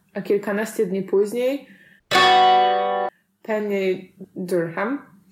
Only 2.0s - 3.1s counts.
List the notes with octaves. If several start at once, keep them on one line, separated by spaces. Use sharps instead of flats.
G3 B3 F#4